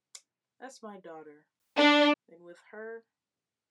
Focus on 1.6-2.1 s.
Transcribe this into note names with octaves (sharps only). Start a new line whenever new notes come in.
D4